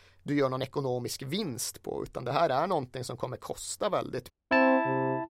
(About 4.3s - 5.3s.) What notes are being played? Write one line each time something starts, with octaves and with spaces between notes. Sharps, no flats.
C4 E4 A5
C3